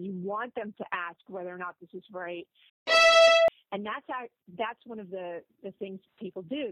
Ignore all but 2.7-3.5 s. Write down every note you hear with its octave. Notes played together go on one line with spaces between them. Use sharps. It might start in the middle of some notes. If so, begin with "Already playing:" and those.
E5